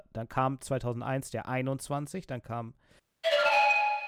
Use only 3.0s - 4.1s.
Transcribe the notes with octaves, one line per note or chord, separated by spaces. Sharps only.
E5
D5
F6
A5
G#5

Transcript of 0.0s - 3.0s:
Dann kam 2001 der 21, dann kam